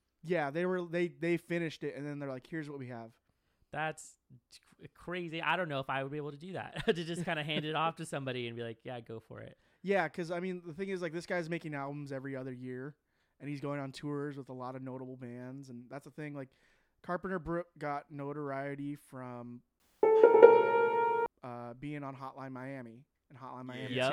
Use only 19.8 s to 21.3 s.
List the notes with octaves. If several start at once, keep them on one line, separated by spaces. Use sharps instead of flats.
A4
A#4
A4
A#4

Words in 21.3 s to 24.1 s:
uh, being on Hotline Miami and Hotline Miami Yep.